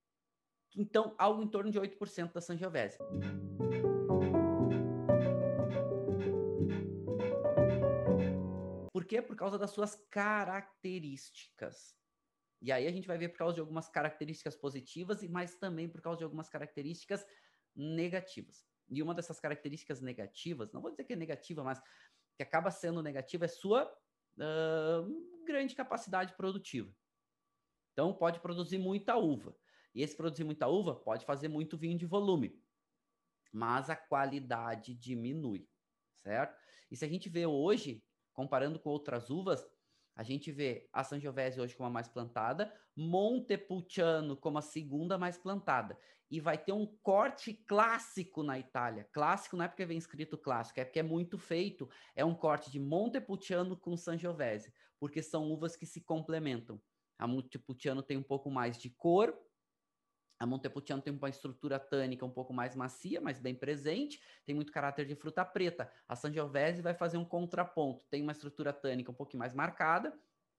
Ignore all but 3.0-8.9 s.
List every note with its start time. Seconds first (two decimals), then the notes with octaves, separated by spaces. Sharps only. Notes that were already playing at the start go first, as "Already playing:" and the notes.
Already playing: C#5
3.09 G2 D3 F#3
3.59 B2 F#3 A4
3.84 G4
4.09 F#2 C#3 G3 F#4
4.34 E4
4.59 B2 G3
5.09 B2 F#3 D5
5.25 C#5
5.42 C#5
5.58 B2 G3 D5
5.75 C#5
5.91 G4
6.08 G2 F#3 G4
6.26 G4
6.33 A4
6.58 G2 E3 G3
7.07 A2 G3 B4
7.19 B4
7.31 C#5
7.44 D5
7.57 E2 B2 G3 D5
7.82 C#5
8.06 F#2 C#3 F#3 B4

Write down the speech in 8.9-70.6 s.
Por quê? Por causa das suas características. E aí a gente vai ver por causa de algumas características positivas, mas também por causa de algumas características negativas. E uma dessas características negativas, não vou dizer que é negativa, mas que acaba sendo negativa é sua uh, grande capacidade produtiva. Então, pode produzir muita uva. E esse produzir muita uva pode fazer muito vinho de volume, mas a qualidade diminui, certo? E se a gente vê hoje, comparando com outras uvas, a gente vê a Sangiovese hoje como a mais plantada, Montepulciano como a segunda mais plantada. E vai ter um corte clássico na Itália. Clássico não é porque vem escrito clássico, é porque é muito feito. É um corte de Montepulciano com Sangiovese, porque são uvas que se complementam. A Montepulciano tem um pouco mais de cor, a Montepulciano tem uma estrutura tânica um pouco mais macia, mas bem presente, tem muito caráter de fruta preta. A Sangiovese vai fazer um contraponto, tem uma estrutura tânica um pouquinho mais marcada,